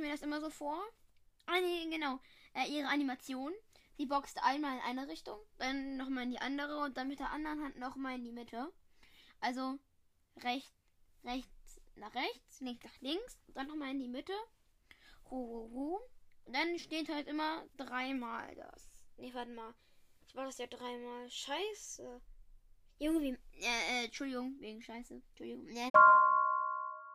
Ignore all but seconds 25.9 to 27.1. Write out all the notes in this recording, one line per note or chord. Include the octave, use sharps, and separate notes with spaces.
D#5 C6 C#6 F6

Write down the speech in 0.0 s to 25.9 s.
mir das immer so vor. Ah, nee, genau. Äh, ihre Animation. Sie boxt einmal in eine Richtung, dann nochmal in die andere und dann mit der anderen Hand nochmal in die Mitte. Also rechts, rechts nach rechts, links nach links, dann nochmal in die Mitte. Hu, hu, hu. Und dann steht halt immer dreimal das. Nee, warte mal. Ich war das ja dreimal. Scheiße. Irgendwie, äh, äh, Entschuldigung, wegen Scheiße. Entschuldigung. Nee,